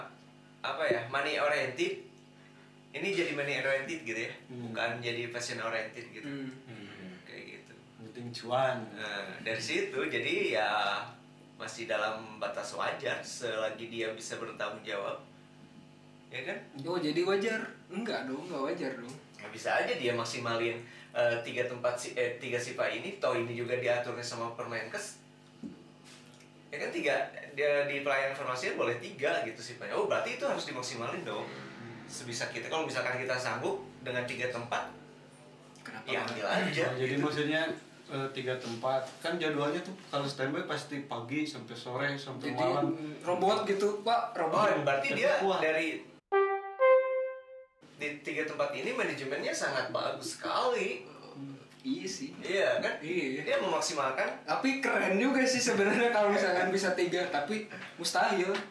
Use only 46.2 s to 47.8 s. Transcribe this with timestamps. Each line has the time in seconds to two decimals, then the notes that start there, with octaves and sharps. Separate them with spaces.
46.32 G4
46.80 C5